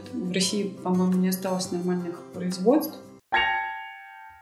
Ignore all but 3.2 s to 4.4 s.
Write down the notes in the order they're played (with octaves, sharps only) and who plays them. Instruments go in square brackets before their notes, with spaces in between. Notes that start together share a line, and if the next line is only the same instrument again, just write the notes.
[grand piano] G5 A5 G#6 A#6 C#7 F7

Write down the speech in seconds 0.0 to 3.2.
В России, по-моему, не осталось нормальных производств,